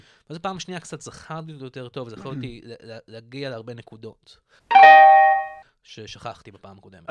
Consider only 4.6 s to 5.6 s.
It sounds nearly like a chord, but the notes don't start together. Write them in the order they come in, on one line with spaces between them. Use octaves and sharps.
A#5 G5 C#6 D#5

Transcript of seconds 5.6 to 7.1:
ששכחתי בפעם הקודמת.